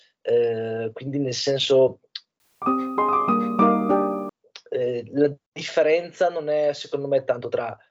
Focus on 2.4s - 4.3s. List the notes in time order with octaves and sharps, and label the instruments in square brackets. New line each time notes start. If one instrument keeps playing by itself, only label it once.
[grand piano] D6
[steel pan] C4 G4 C5 [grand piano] D#6
[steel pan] D4 G#4 D#5 G5 [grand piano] C6
[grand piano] D#6
D6
[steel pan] G3 A#3 D4 [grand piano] D#6
[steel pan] G3 A#3 D#4 A#4 F5 [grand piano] D6
[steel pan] D4 G4 D5 G5